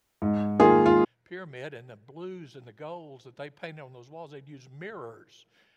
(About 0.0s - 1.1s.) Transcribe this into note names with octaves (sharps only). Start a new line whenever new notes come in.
G#2
D#3 A#3 F4 G#4
F4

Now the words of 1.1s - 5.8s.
pyramid. And the blues and the golds that they painted on those walls, they'd use mirrors